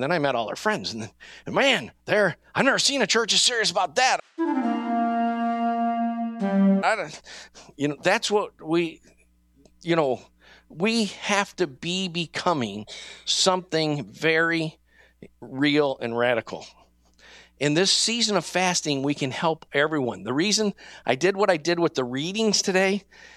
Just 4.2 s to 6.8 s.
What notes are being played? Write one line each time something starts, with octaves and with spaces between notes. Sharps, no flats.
E4
D4
C4
A#3
G3